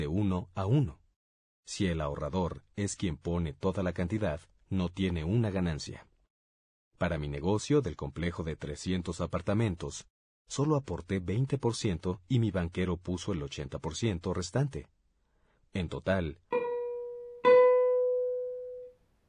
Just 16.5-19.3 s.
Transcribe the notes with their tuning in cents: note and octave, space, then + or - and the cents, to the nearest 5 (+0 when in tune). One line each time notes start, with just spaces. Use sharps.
B4 -40
B4 +20